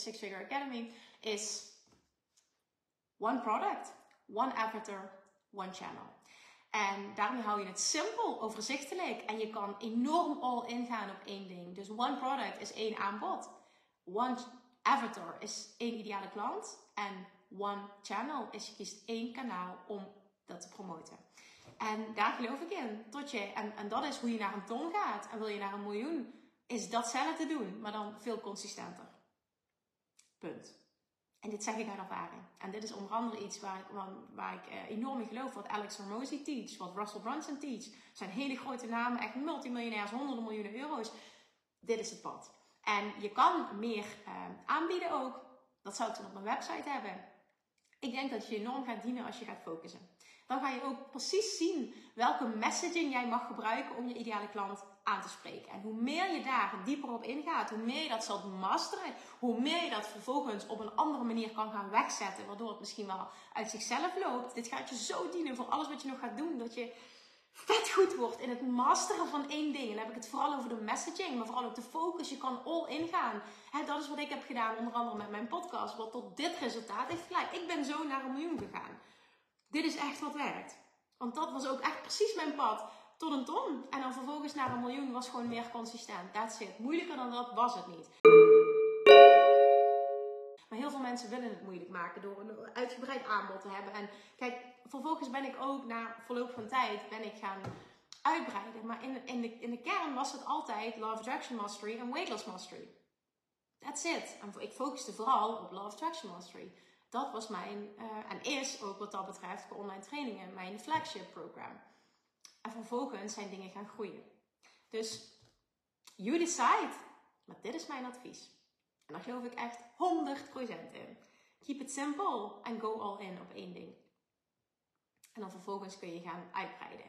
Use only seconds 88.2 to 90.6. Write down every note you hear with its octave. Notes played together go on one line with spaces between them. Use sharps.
A4
G#4 C#5 F5